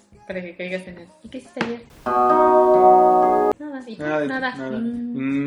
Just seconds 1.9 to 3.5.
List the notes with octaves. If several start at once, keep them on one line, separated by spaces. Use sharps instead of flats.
B2
D#4
F#3
G#4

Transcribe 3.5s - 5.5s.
Nada. Nada, Nada. nada. Mm.